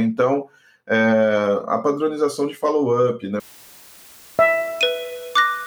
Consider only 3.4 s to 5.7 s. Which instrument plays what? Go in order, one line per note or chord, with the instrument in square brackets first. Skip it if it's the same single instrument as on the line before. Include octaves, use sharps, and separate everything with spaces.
[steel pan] E5
[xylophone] B4 D#7
D6 F#6 A#6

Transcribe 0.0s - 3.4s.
Então, é, a padronização de follow-up, né?